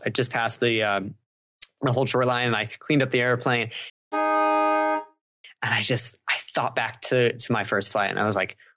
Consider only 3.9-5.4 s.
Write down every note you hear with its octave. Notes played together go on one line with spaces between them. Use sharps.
D#4 G#4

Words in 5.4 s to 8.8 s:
and I just I thought back to to my first flight and I was like,